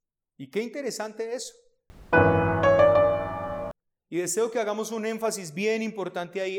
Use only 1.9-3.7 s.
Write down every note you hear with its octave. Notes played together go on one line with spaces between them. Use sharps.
G#1 F#2 E3 B4
C#5
D5
D5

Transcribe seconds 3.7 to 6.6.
Y deseo que hagamos un énfasis bien importante ahí.